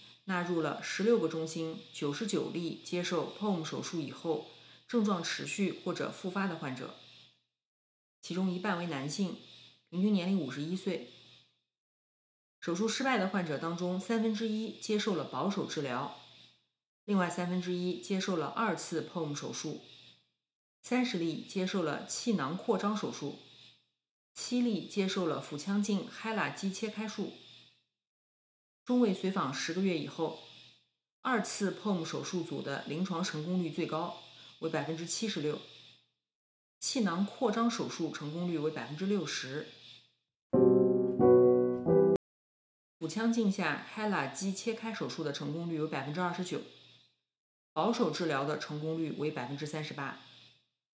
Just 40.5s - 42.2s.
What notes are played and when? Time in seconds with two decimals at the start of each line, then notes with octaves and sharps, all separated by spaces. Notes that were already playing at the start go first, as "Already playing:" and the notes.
40.53 B2 G3 C4
41.19 B2 F#3 B3 F#4 B4
41.86 E3 G3 C4 G4 B4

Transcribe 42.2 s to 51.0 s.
腹腔镜下 HeLa 肌切开手术的成功率为百分之二十九；保守治疗的成功率为百分之三十八。